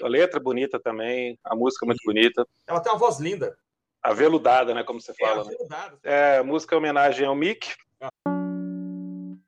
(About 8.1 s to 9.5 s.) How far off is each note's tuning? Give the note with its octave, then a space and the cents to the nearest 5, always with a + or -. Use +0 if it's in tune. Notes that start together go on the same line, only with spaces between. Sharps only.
F#3 -30 D4 -45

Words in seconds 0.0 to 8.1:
a letra é bonita também, a música é muito bonita. Ela tem uma voz linda. Aveludada, né? Como você fala. É, né? é música é homenagem ao Mick, Uhum.